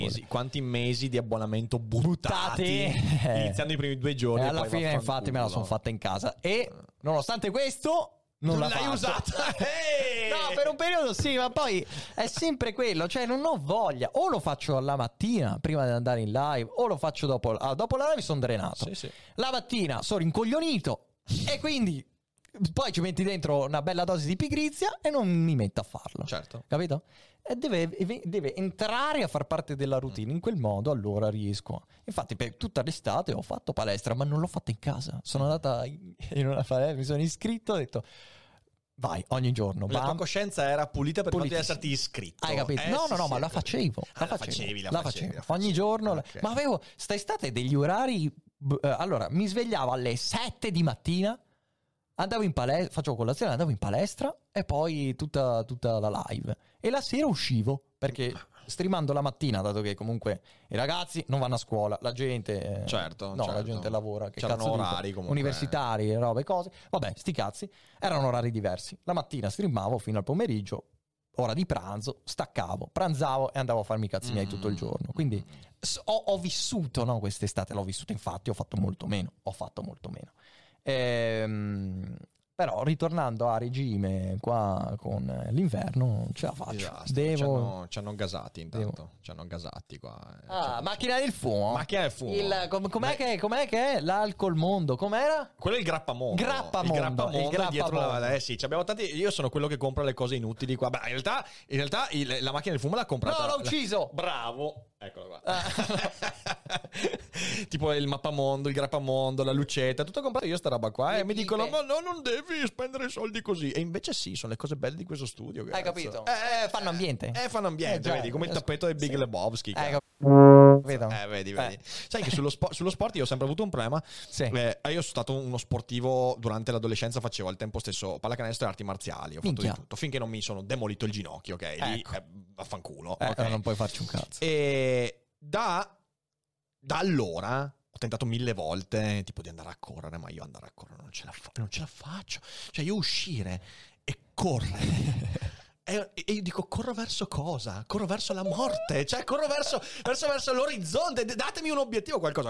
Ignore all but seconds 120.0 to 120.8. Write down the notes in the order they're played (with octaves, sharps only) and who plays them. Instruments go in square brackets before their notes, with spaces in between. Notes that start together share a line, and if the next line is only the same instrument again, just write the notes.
[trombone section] C#3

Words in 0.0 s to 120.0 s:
mesi, quanti mesi di abbonamento buttati, Buttati. iniziando i primi due giorni. E e alla fine, infatti, me la sono fatta in casa. E nonostante questo, non, Non la l'hai usata. No, per un periodo sì, ma poi è sempre quello, cioè non ho voglia. O lo faccio alla mattina prima di andare in live, o lo faccio dopo. ah, dopo la live sono drenato. Sì, sì. La mattina sono incoglionito e quindi poi ci metti dentro una bella dose di pigrizia e non mi metto a farlo. Certo. Capito? E deve, deve entrare a far parte della routine. In quel modo allora riesco. Infatti per tutta l'estate ho fatto palestra, ma non l'ho fatta in casa. Sono andata in una palestra, mi sono iscritto ho detto vai ogni giorno. La tua bam. coscienza era pulita per di Pulitissima. esserti iscritto. Hai capito? Eh, no, no, no, ma la facevo. Ah, La facevo. facevi, la la facevo. la facevi. Ogni giorno. Ok. Ma avevo sta estate degli orari. eh, allora, mi svegliavo alle 7 di mattina. Andavo in palestra, facevo colazione, andavo in palestra e poi tutta, tutta la live. E la sera uscivo perché streamando la mattina, dato che comunque i ragazzi non vanno a scuola, la gente. eh, Certo, No, la certo. gente lavora. Che C'erano cazzo dico? orari comunque. Universitari, robe, cose. Vabbè, sti cazzi. Erano orari diversi. La mattina streamavo fino al pomeriggio. Ora di pranzo, staccavo, pranzavo e andavo a farmi i cazzi miei tutto il giorno. Quindi ho, ho vissuto, no, quest'estate l'ho vissuta, infatti ho fatto molto meno, ho fatto molto meno. Ehm, però ritornando a regime qua con l'inverno ce la faccio. Disastro. Devo... hanno, ci hanno gasati intanto. Devo- Ci hanno gasati qua. eh. Ah, macchina del fumo. Macchina del fumo. Il- com- com'è, Beh. che, com'è che è? L'alcol mondo, com'era? Quello è il grappamondo. Grappamondo, Il grappamondo, il grappamondo. dietro la... Eh sì, abbiamo tanti... Io sono quello che compra le cose inutili qua. Beh, in realtà, in realtà il- la macchina del fumo l'ha comprata... No, l'ho la- ucciso! Bravo. Eccolo qua. Tipo il mappamondo, il grappamondo, la lucetta, tutto comprato io sta roba qua. Le e mi pipe. dicono, ma no, non devi spendere soldi così. E invece sì, sono le cose belle di questo studio. Hai cazzo. capito? Eh, fanno ambiente. Eh, fanno ambiente, Eh, vedi, come il tappeto del Big Sì. Lebowski. Hai cazzo.